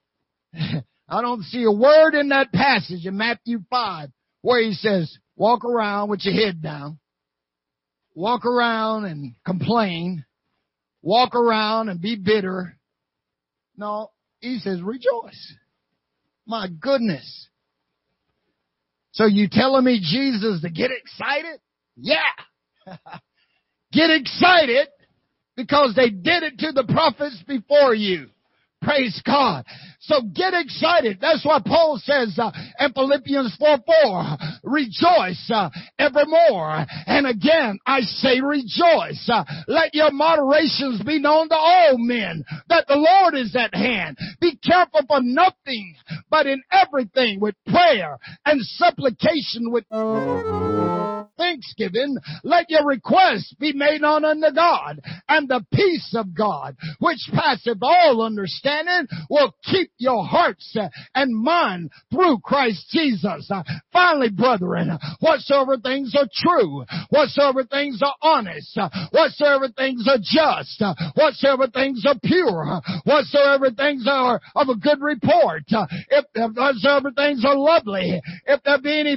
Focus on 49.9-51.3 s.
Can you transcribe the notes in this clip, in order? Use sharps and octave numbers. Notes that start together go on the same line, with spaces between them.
A3 E5
C#3
C5
F#2 B4
A#4
F#2 A4
G#4
G#2 A4
F3
G#3